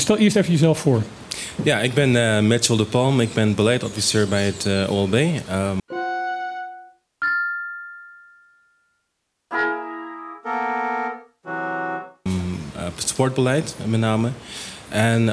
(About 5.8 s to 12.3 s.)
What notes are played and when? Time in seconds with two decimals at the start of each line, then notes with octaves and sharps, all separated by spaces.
5.90 F4 C5 F#5
7.22 F6 A6
9.51 A#3 E4 G#4 A#4
10.45 A#3 B3 A4 A#4
11.46 C3 E3 F#3 F#4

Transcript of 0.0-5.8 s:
stel eerst even jezelf voor. Ja, ik ben eh Mitchell de Palm. Ik ben beleidadviseur bij het eh, OLB. ehm,